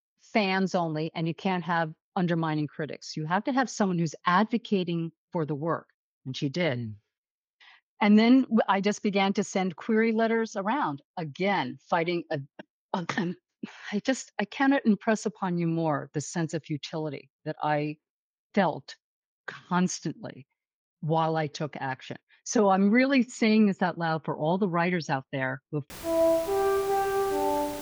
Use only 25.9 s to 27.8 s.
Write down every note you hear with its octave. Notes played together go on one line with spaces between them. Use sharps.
E4
G4
G4
D4